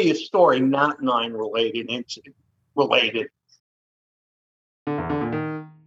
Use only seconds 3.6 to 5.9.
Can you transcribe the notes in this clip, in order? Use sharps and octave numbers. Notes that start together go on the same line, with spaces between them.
D3
E2
D3
A#2
D#3